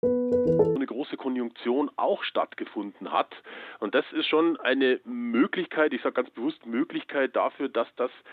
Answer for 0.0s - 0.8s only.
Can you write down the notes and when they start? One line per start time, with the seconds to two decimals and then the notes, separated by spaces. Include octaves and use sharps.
0.03 B3 B4
0.32 B4
0.45 E3 B4
0.59 A4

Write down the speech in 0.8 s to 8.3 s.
eine große Konjunktion auch stattgefunden hat. Und das ist schon eine Möglichkeit, ich sage ganz bewusst Möglichkeit dafür, dass das